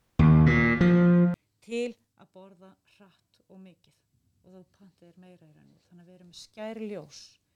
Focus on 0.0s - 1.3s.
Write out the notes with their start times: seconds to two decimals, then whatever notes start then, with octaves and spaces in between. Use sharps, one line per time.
0.19 D#2
0.46 A#2
0.81 F3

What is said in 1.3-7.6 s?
til að borða hratt og mikið. Og þá pantið er meira í rauninu þannig að við erum skærljós